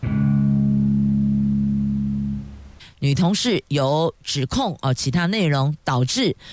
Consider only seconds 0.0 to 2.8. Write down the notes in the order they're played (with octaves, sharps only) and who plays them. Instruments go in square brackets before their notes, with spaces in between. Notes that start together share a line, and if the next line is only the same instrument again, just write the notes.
[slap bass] C#2 G#2